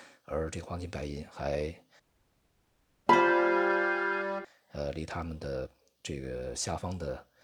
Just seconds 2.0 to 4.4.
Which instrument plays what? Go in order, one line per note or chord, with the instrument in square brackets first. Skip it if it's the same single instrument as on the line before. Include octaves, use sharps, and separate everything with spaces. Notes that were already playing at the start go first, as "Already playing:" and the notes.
[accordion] G3 [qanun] F4 C5 [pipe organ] F5 G#5 G6 [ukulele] B5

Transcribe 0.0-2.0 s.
而这黄金、白银还